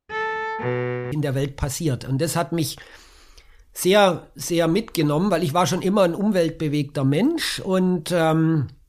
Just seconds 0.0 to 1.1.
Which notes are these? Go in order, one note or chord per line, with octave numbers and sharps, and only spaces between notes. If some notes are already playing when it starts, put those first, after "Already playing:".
A4
B2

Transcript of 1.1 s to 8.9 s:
in der Welt passiert. Und das hat mich sehr, sehr mitgenommen, weil ich war schon immer ein umweltbewegter Mensch und ähm,